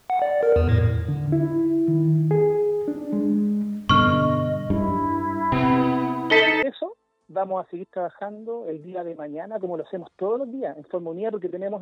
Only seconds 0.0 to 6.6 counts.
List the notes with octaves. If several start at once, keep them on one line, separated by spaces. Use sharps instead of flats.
F#5
D5
A#4
E2
A2
D3
E4
D#3
G#4
D4
G#3
G2 B2 D3 D#5 C#6 F6
G2 E4
C3 B3
D#4 A4 B6 G7